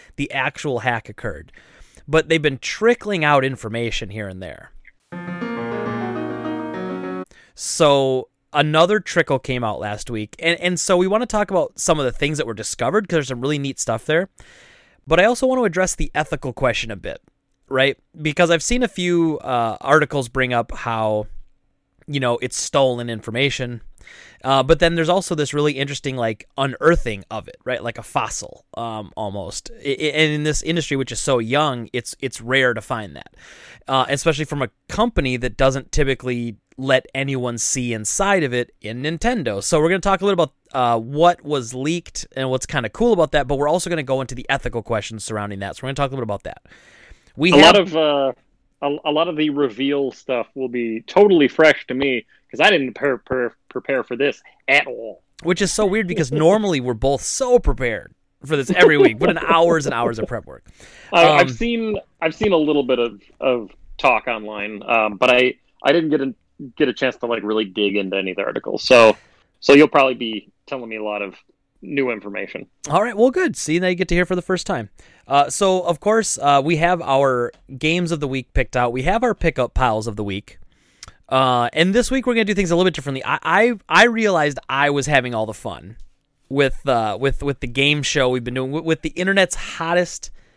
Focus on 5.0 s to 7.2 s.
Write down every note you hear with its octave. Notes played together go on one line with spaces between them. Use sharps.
F3
F3
A#3
A#2
G#3
A#2
F#4
D#4
A#3
D#4
D#4
F#3
C#4
F#3